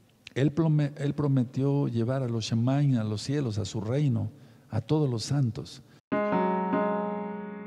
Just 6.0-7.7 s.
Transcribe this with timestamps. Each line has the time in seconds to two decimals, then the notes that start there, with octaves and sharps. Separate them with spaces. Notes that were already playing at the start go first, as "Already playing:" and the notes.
6.12 G#3
6.32 F#3
6.73 G#3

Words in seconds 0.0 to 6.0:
Él, prometió llevar a los Shemain, a los cielos, a su reino, a todos los santos,